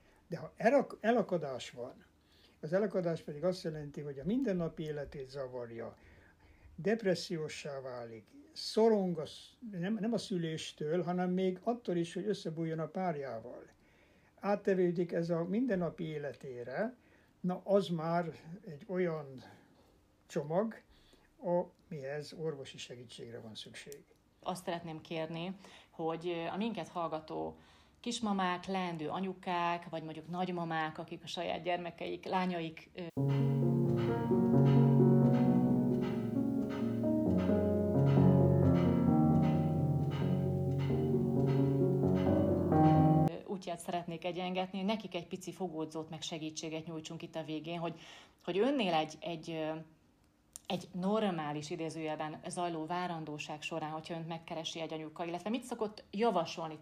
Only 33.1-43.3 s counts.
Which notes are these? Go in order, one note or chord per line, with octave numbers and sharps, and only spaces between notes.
C#3
A#3
F3
A#2
A#3
F#3
C#3
A#3
F#3
B2
B1
G#3
F#3
A#2
C#4
G#3
A#2
D#4
F#2
G#3
F3
C#3
F#2
F3
F2
A#3
D#3
F#2
F3
C#3
C#3
F#2
F#3
C#3
D#2
F#3
C#3
C#4
F#3
F#2
G#1
F3
D#3
F2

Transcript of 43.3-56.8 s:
útját szeretnék egyengetni, nekik egy pici fogódzót, meg segítséget nyújtsunk itt a végén, hogy, hogy önnél egy, egy egy normális idézőjelben zajló várandóság során, hogyha önt megkeresi egy anyuka, illetve mit szokott javasolni,